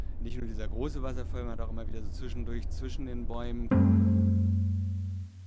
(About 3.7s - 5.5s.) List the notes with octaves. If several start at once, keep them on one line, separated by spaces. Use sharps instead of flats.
F#2 G3 A3 C4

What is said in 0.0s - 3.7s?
nicht nur dieser große Wasserfall, man hat auch immer wieder so zwischendurch zwischen den Bäumen